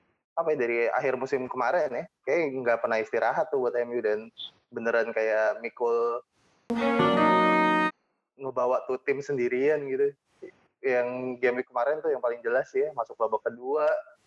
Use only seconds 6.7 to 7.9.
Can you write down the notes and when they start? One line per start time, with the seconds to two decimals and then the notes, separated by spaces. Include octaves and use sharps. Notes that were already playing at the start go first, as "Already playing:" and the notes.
Already playing: A#3
6.81 C#4
6.99 F#3 D4
7.17 D#4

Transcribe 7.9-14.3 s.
ngebawa tuh tim sendirian gitu. Yang game kemarin tuh yang paling jelas ya masuk babak kedua.